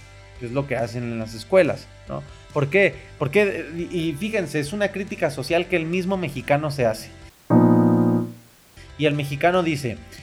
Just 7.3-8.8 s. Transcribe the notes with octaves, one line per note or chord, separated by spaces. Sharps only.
A#2 F3 B3 D#4